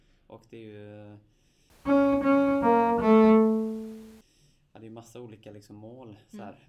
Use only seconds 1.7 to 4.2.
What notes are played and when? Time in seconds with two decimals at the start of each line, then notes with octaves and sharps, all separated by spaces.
1.87 C#4
2.23 C#4
2.62 A#3
3.00 A3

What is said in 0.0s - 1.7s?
Och det är ju...